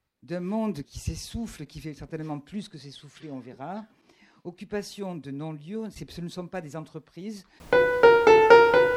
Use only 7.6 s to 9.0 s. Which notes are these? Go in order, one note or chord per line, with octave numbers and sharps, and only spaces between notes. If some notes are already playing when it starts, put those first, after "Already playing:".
B4
A#4
A4
A#4
B4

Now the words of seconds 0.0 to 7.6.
d'un monde qui s'essouffle, qui fait certainement plus que s'essouffler, on verra. Occupation de non-lieux, ce ne sont pas des entreprises,